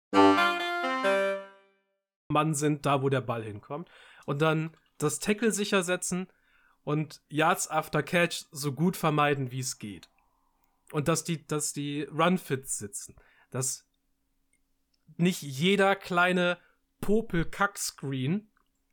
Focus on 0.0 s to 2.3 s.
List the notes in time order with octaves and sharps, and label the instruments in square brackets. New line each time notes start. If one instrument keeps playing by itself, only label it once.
[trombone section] G2 [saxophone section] G3
[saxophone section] F4
F4
C4
G3